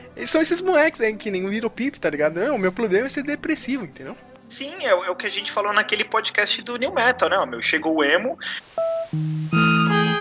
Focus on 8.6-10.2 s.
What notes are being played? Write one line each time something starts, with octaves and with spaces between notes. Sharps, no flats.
E5
D#3
E3 A3 D#6 F6
G#4 G5